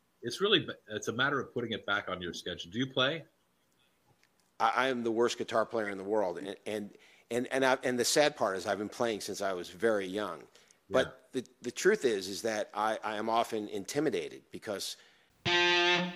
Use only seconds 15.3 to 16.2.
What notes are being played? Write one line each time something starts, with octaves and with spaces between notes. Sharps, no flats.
F3